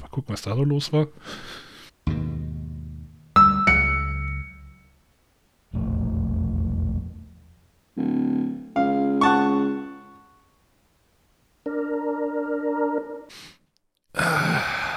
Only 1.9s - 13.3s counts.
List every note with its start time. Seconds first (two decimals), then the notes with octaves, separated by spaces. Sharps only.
2.07 D#2 G#2 B2
3.36 D2 G3 E6
3.67 C#2 C#3 F#3 C#7
5.73 E1 A#1 F2 A3
7.97 D1
8.76 C#2 F5
9.21 F#5 A5 C#6
11.66 D4 A#4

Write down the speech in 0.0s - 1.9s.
Mal gucken, was da so los war.